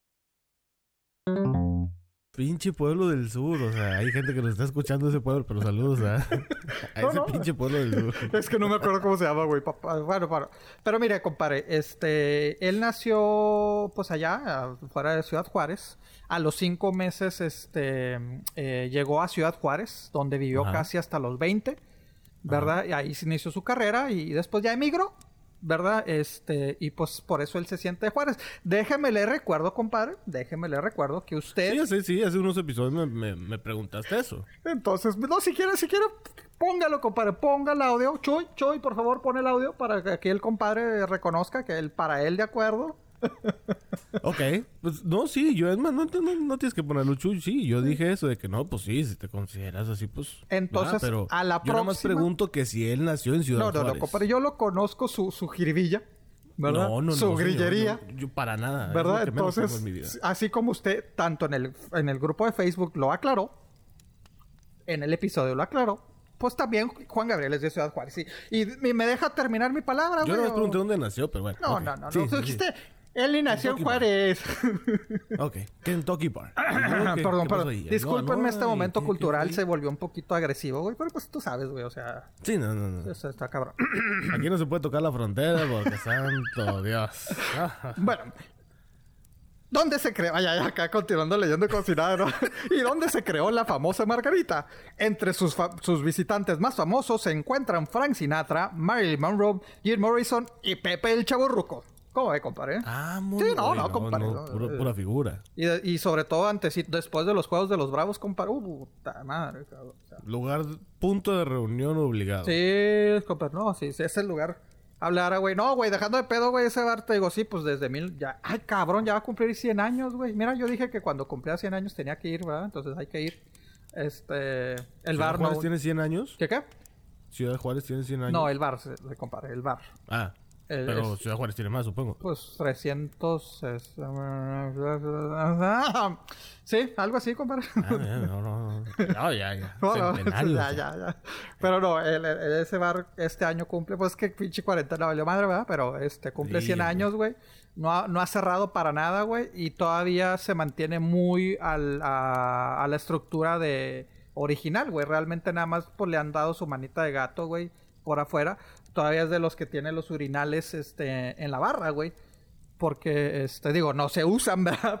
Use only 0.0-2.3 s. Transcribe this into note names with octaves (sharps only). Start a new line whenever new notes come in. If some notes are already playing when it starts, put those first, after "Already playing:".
F#3
G3
C3
F2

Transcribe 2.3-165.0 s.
Pinche pueblo del sur. O sea, hay gente que nos está escuchando de ese pueblo, pero saludos a, a No, ese no. pinche pueblo del sur. Es que no me acuerdo cómo se llama, güey. Bueno, bueno. Pero mire, compadre, este, él nació, pues allá, fuera de Ciudad Juárez. A los cinco meses, este, eh, llegó a Ciudad Juárez, donde vivió Ajá. casi hasta los 20, ¿verdad? Y ahí se inició su carrera y después ya emigró, ¿verdad? Este, y pues por eso él se siente de Juárez. Déjeme le recuerdo, compadre, déjeme le recuerdo que usted... Sí, sí, sí. Hace unos episodios me, me, me preguntaste eso. Entonces, no, si quiere, si quiere, póngalo, compadre, ponga el audio. Choy, Choy, por favor, pon el audio para que aquí el compadre reconozca que él, para él de acuerdo. Ok, pues no, sí, yo es más, no, no, no tienes que ponerlo chucho, sí, yo dije eso de que no, pues sí, si te consideras así, pues. Entonces, pero a la yo nada más próxima- pregunto que si él nació en Ciudad No, no, no, Juárez. compadre. Yo lo conozco su, su. ¿Verdad? No, no, no. su señor, grillería. no, yo para nada. ¿Verdad? Entonces, en mi vida. así como usted, tanto en el, en el grupo de Facebook lo aclaró, en el episodio lo aclaró, pues también Juan Gabriel es de Ciudad Juárez. sí. Y, y me deja terminar mi palabra, Yo güey, no o- pregunté dónde nació, pero bueno. No, ok. no, no. Sí, no. Usted- ni nació en. Juárez. Ok, Kentucky Bar. perdón, ¿Qué- qué perdón. Discúlpenme, No, este momento ¿qué- qué- cultural qué- se volvió un poquito agresivo, güey. Pero pues tú sabes, güey. O sea, Sí, no, no, no. eso está cabrón. Aquí no se puede tocar la frontera porque santo Dios. Bueno, ¿dónde se creó? Ay, ay, acá continuando leyendo ¿no? ¿Y dónde se creó la famosa Margarita? Entre sus, fa- sus visitantes más famosos se encuentran Frank Sinatra, Marilyn Monroe, Jim Morrison y Pepe el Chaburruco. ¿Cómo ve, compadre? Ah, muy Sí, no, no, compadre, no, pura, eh. pura figura. Y, sobre todo antes y después de los Juegos de los Bravos, compadre. Uh, puta madre, cabrón. O sea, Lugar, punto de reunión obligado. Sí, compadre, no, sí, sí, es el lugar. Hablar, güey. No, güey, dejando de pedo, güey, ese bar, te digo, sí, pues desde mil, ya. Ay, cabrón, ya va a cumplir 100 años, güey. Mira, yo dije que cuando cumplía 100 años tenía que ir, ¿verdad? Entonces hay que ir. Este. El ¿Ciudad bar Juárez no. tiene 100 años? ¿Qué qué? ¿Ciudad Juárez tiene 100 años? No, el bar, se, se compara, el bar. Ah, El- pero es- Ciudad Juárez tiene más, supongo. Pues 300. es- Sí, algo así, compadre. Ah, no, no, no. No, ya, ya. No, ya, ya, ya. Pero no, el- el- ese bar este año cumple, pues que pinche cuarentena valió madre, ¿verdad? Pero este cumple Sí, 100 güey. años, güey. No ha, no ha cerrado para nada, güey. Y todavía se mantiene muy al- a, a la estructura de original, güey. Realmente nada más pues, le han dado su manita de gato, güey, por afuera. Todavía es de los que tiene los urinales este, en la barra, güey. Porque, este, digo, no se usan, ¿verdad?